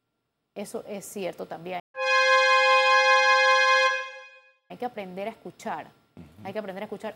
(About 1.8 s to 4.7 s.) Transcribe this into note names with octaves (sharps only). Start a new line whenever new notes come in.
C5 G#5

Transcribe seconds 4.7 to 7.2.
Hay que aprender a escuchar. Hay que aprender a escuchar.